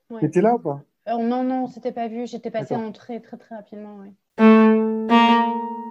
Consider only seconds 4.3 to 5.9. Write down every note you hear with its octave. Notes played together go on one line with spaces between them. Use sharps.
A3
A#3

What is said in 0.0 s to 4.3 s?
Tu étais là ou pas? Euh, Non, non, c'était pas vu. J'étais passé en très, très, très rapidement.